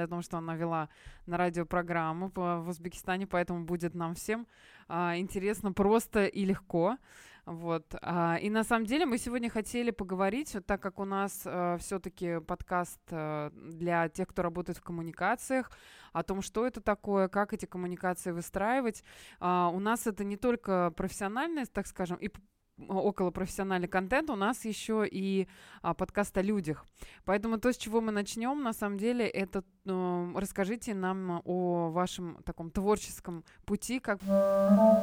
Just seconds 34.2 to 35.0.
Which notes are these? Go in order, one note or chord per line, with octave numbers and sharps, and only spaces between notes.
G3
G#3
A3